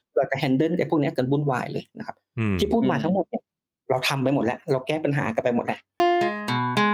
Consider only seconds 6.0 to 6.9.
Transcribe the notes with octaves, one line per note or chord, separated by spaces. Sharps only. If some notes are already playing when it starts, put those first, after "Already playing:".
Already playing: F4
G#3
B2
G#3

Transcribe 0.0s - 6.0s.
เราจะ handle ไอ้พวกเนี้ยกันวุ่นวายเลยนะครับอืมที่พูดมาทั้งหมดเนี่ย เราทำไปหมดแล้ว เราแก้ปัญหากันไปหมดแล้ว